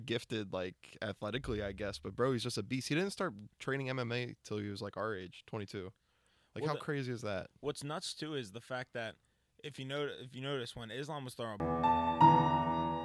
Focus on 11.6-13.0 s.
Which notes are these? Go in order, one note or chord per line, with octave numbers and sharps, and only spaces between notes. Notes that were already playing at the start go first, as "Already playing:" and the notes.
Already playing: E2 E3
A5
E2 E3 A#5